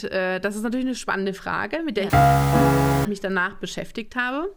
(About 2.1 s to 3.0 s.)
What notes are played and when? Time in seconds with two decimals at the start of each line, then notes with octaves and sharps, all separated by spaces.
2.13 C#2 F5
2.53 C#3 E3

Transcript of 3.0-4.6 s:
ich mich danach beschäftigt habe.